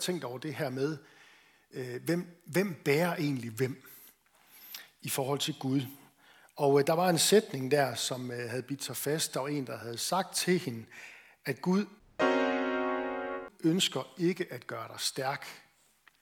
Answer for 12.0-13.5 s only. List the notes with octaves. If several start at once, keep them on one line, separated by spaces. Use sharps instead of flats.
C4 C#4 F#4 A#4 C5 D#5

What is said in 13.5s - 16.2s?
ønsker ikke at gøre dig stærk,